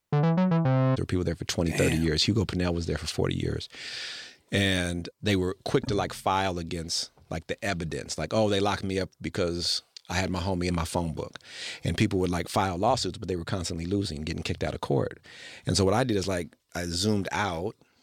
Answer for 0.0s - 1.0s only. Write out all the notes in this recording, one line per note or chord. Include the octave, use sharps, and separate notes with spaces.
D3
E3
F#3
E3
C3